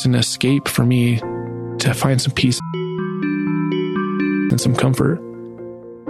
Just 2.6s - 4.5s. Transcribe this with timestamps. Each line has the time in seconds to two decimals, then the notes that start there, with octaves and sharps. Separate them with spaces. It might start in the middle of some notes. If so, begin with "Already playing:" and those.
Already playing: E3
2.74 F#4
2.98 G3
3.22 D4
3.47 E3
3.72 F#4
3.96 G3
4.20 D4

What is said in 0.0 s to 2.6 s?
an escape for me to find some peace